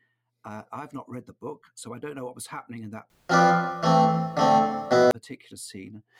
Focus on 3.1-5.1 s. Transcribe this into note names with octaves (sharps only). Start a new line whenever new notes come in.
F3 C4 F4 B4 D5
E3 A3 C4
D3 A3 C4
B2 B3 E4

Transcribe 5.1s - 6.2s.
particular scene.